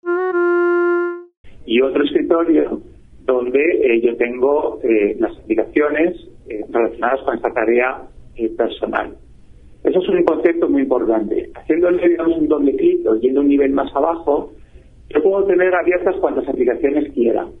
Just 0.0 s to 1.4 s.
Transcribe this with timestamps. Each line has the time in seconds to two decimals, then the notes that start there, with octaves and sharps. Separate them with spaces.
0.05 F4
0.18 F#4
0.32 F4